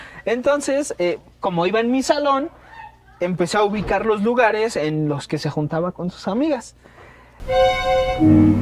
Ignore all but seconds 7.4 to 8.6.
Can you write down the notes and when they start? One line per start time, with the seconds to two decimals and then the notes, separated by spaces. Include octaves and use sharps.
7.50 C5 F#5
8.20 G1 D#2 D#4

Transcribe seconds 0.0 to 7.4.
Entonces, eh, como iba en mi salón, empecé a ubicar los lugares en los que se juntaba con sus amigas.